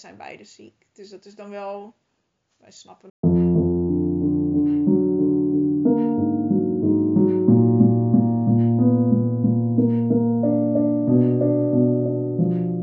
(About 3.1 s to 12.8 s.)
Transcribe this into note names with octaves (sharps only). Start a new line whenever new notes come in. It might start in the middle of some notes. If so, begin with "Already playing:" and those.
F2
F2
D3
D3
D3
F#3
D3
D3
A#3
G#2
F#3
G#2
F#3
A#2
A#2
A#2
A#2
B3
A#2
A#2
A#3
A#3
D4
D4
B2
D4
B2
D4
F3